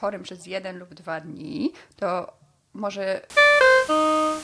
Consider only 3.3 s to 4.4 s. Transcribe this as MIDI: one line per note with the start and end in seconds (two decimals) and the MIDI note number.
3.37 3.60 74
3.61 3.79 72
3.89 4.36 63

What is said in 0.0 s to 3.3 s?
chorym przez jeden lub dwa dni, to może